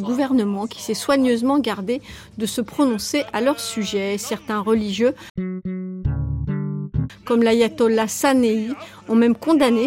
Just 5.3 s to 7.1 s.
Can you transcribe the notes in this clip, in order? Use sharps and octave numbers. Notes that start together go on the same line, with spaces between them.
F#3
F#3
D2 A2 C#3
D3 G3
D2 A#2 D#3 C4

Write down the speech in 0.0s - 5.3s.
gouvernement qui s'est soigneusement gardé de se prononcer à leur sujet. Certains religieux,